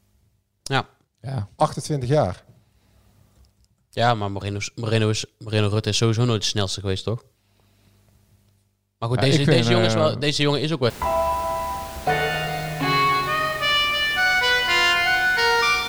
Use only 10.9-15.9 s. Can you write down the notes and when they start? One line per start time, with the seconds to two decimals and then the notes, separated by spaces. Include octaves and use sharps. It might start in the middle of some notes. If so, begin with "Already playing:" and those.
11.02 C#2 E5 G5 B5
12.07 D#3 A4 D5 D#5 F5 F#5 A6
12.80 C#3 F#4 G#4
13.27 D#5
13.62 D5
13.92 D5
14.17 F#5
14.42 B4
14.68 F4
15.06 F#5
15.37 A#4
15.62 D6